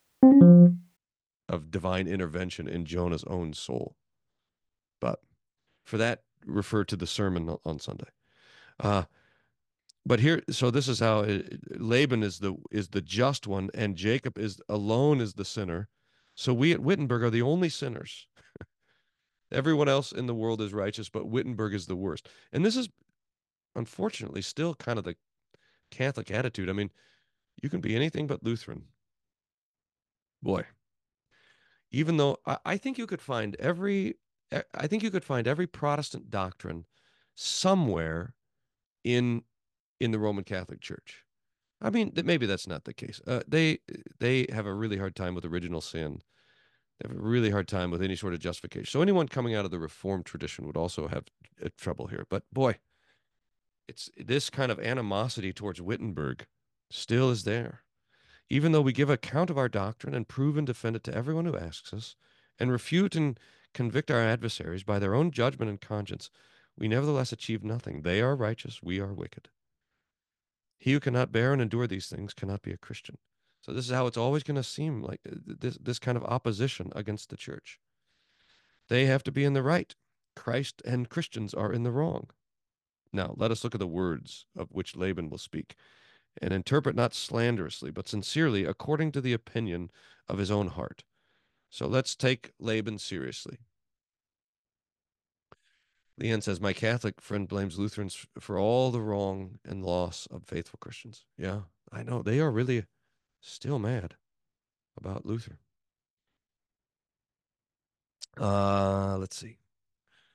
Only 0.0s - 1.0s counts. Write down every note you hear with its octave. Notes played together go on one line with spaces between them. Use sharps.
C4
C#4
F3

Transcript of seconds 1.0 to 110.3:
of divine intervention in Jonah's own soul. But for that, refer to the sermon on Sunday. Uh, but here so this is how it, laban is the is the just one and jacob is alone is the sinner. So we at wittenberg are the only sinners. Everyone else in the world is righteous but wittenberg is the worst. And this is unfortunately still kind of the catholic attitude. I mean you can be anything but lutheran. Boy. Even though I, I think you could find every i think you could find every protestant doctrine somewhere in in the Roman Catholic Church. I mean, maybe that's not the case. Uh, they they have a really hard time with original sin. They have a really hard time with any sort of justification. So anyone coming out of the Reformed tradition would also have uh, trouble here. But boy, it's this kind of animosity towards Wittenberg still is there. Even though we give account of our doctrine and prove and defend it to everyone who asks us, and refute and convict our adversaries by their own judgment and conscience, we nevertheless achieve nothing. They are righteous, we are wicked. He who cannot bear and endure these things cannot be a Christian. So this is how it's always going to seem like uh, this this kind of opposition against the church. They have to be in the right. Christ and Christians are in the wrong. Now, let us look at the words of which Laban will speak and interpret not slanderously, but sincerely according to the opinion of his own heart. So let's take Laban seriously. Leanne says, My Catholic friend blames Lutherans for all the wrong and loss of faithful Christians. Yeah, I know. They are really still mad about Luther. Uh, let's see.